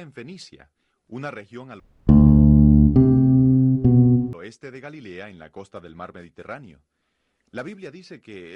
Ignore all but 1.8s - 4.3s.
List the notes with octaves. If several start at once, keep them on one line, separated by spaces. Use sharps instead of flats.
D2
C3
B2